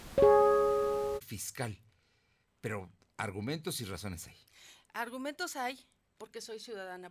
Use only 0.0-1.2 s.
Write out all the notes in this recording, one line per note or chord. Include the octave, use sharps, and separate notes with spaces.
G#4 C#5